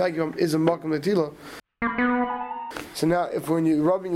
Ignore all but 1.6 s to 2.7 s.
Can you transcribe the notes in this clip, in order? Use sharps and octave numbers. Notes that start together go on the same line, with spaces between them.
A#3 D6
B5
B3
G#5
A5
A#5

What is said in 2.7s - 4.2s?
So now, if when you're rubbing